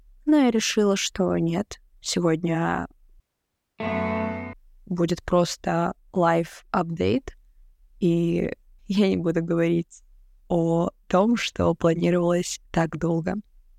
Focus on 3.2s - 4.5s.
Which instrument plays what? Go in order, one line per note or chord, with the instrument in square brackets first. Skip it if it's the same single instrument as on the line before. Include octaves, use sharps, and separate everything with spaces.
[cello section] F#2 B3 [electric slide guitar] A3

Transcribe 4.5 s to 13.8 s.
будет просто live апдейт, и я не буду говорить о том, что планировалось так долго.